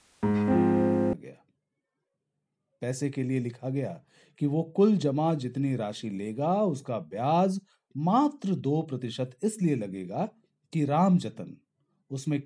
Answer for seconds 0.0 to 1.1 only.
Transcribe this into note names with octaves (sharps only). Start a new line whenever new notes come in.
G#2
F3 C4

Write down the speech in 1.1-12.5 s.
गया। पैसे के लिए लिखा गया कि वो कुल जमा जितनी राशि लेगा, उसका ब्याज मात्र दो प्रतिशत इसलिए लगेगा कि राम जतन, उसमें